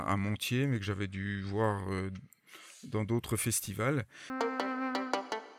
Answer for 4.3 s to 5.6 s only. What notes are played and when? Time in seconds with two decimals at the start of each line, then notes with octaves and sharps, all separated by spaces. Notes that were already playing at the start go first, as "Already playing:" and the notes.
Already playing: C4
4.41 A#3
4.60 G3
4.95 G3
5.13 G3
5.32 A3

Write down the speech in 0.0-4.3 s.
à, Montier, mais que j'avais dû voir dans d'autres festivals,